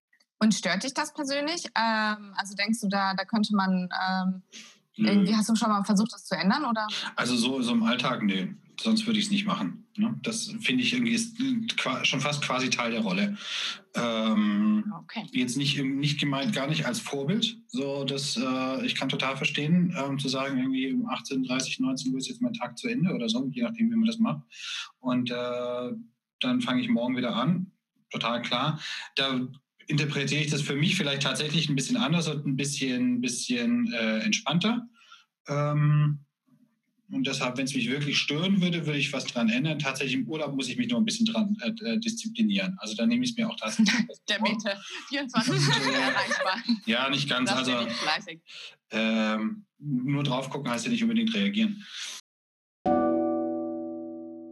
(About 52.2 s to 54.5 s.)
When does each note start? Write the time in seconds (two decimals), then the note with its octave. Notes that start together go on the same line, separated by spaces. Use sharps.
52.86 B3 E4 D5 F#5